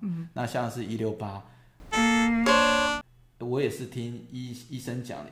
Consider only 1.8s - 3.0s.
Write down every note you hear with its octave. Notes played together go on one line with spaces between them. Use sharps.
A#3 A4
D4 C5 C#5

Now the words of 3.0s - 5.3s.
我也是听医医生讲的。